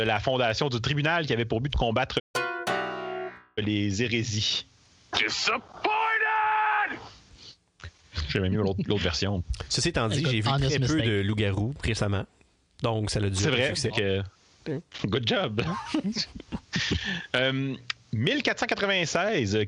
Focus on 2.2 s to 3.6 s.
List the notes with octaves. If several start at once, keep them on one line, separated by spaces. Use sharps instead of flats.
F4 F#4 B4 C6 F6
B1 E4 F#4 G4 D5 F5